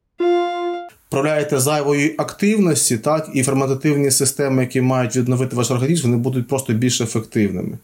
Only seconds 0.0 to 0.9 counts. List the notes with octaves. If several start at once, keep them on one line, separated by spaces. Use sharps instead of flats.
F4 F5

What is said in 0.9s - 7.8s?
справляєте зайвої активності, так і ферментативні системи, які мають відновити ваш організм, вони будуть просто більш ефективними.